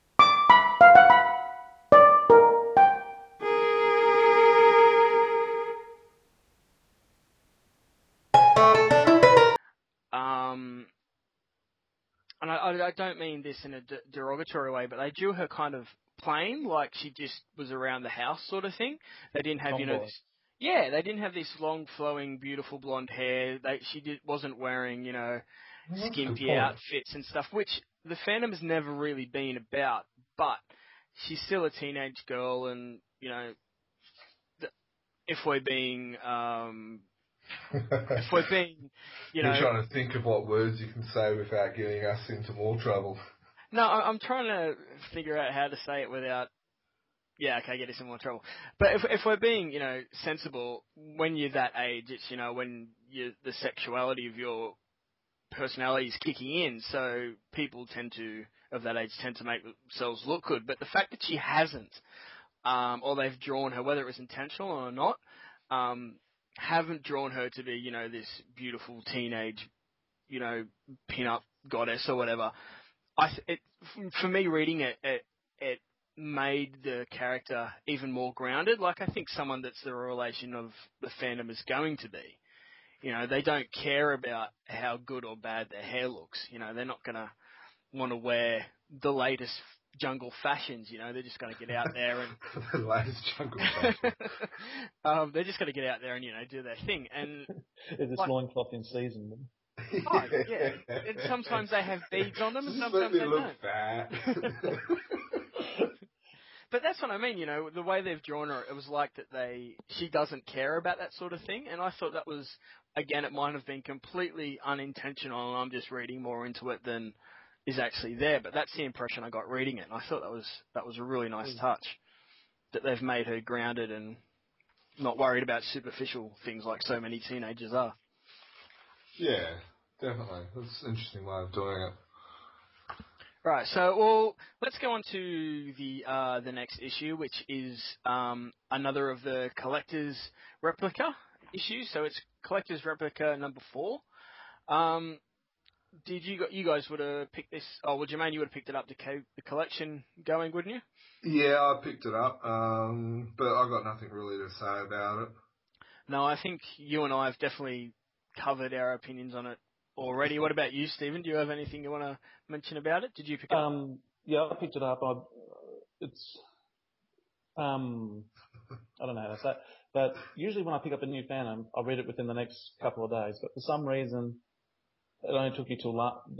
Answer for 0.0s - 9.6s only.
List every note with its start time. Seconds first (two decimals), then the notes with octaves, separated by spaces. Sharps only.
0.19 D6
0.50 B5
0.81 F5
0.95 F#5
1.10 B5
1.92 D5
2.30 A#4
2.77 G5
3.42 G#4 A#4
8.34 G#5
8.56 A3
8.75 A4
8.91 D4
9.07 E4
9.23 B4
9.37 A#4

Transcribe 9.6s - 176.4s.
Um, and I, I, I don't mean this in a de- derogatory way, but they drew her kind of plain, like she just was around the house sort of thing. They didn't have, you know, this, yeah, they didn't have this long, flowing, beautiful blonde hair. They, she did, wasn't wearing, you know, Well, that's a good skimpy outfits and stuff, which the Phantom has never really been about. But she's still a teenage girl, and you know, if we're being, um, if we're being, you know, You're trying to think of what words you can say without getting us into more trouble. No, I'm trying to figure out how to say it without. Yeah, okay, get us in more trouble. But if if we're being, you know, sensible, when you're that age, it's you know when you the sexuality of your personality is kicking in, so people tend to of that age tend to make themselves look good. But the fact that she hasn't, um, or they've drawn her, whether it was intentional or not, um, haven't drawn her to be, you know, this beautiful teenage, you know, pin-up goddess or whatever. I th- it for me reading it, it it made the character even more grounded. Like I think someone that's the relation of the Phantom is going to be. You know, they don't care about how good or bad their hair looks. You know, they're not gonna want to wear the latest jungle fashions. You know, they're just gonna get out there and the latest jungle fashion. um, they're just gonna get out there and you know do their thing. And Is this Like- loincloth in season? Oh, yeah. And sometimes they have beads on them, and sometimes they don't. But that's what I mean, you know, the way they've drawn her, it was like that they, she doesn't care about that sort of thing, and I thought that was, again, it might have been completely unintentional, and I'm just reading more into it than is actually there, but that's the impression I got reading it, and I thought that was, that was a really nice Mm. touch, that they've made her grounded and not worried about superficial things like so many teenagers are. Yeah, definitely. That's an interesting way of doing it. Right, so well, let's go on to the uh, the next issue, which is um, another of the collector's replica issues. So it's collector's replica number four. Um, did you gu- you guys would have picked this? Oh, well, Jermaine, you would have picked it up to keep the collection going, wouldn't you? Yeah, I picked it up, um, but I got nothing really to say about it. No, I think you and I have definitely covered our opinions on it already. What about you, Stephen? Do you have anything you want to mention about it? Did you pick it up? Um, yeah, I picked it up. I, it's, um, I don't know how to say it, but usually when I pick up a new Phantom, I read it within the next couple of days. But for some reason, it only took you till la-